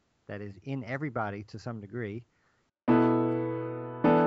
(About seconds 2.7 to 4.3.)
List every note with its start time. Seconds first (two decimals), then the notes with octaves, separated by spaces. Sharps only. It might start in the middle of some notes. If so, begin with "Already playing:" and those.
2.88 B2 B3 E4 A4
4.04 E3 B3 D4 A4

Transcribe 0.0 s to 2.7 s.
that is in everybody to some degree,